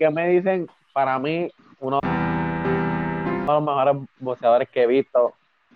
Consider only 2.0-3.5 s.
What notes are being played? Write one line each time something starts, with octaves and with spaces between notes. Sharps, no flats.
E2 C3 G3
E2 C3 G3
C3 G3 C4 F4